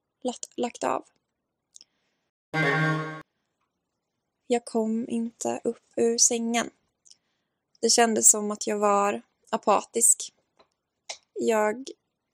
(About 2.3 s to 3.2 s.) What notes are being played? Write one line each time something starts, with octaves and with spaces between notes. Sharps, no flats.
D#3
C#3
D#3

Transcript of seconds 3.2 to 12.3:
Jag kom inte upp ur sängen. Det kändes som att jag var apatisk. Jag